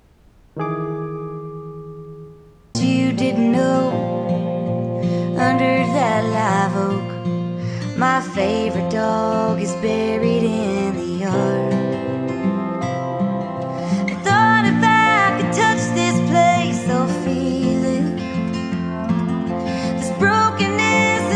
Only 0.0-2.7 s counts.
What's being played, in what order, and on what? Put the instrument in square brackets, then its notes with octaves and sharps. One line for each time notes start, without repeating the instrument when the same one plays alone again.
[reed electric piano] D#3 E3 G#4 D6